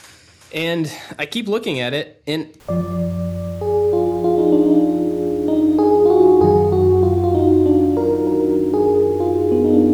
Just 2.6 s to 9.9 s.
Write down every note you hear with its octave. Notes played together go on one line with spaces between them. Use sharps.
F#2 F3 D5
G#4
F4
F4
D#4
D4
D#4
D#4
G#4
F4
F#4
F#2 D#3 F#3 G#4
F#4
F4
F4
D#4
D4
A#4
A#4
G#4
F4
B3
D#4
D4